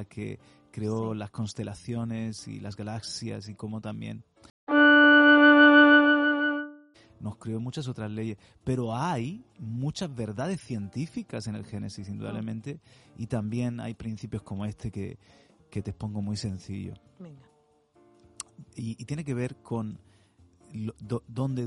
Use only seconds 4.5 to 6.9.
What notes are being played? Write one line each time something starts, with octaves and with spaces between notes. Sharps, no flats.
D4 F#6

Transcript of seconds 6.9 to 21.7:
nos creó muchas otras leyes. Pero hay muchas verdades científicas en el Génesis, indudablemente, y también hay principios como este que, te expongo muy sencillo. Y, tiene que ver con dónde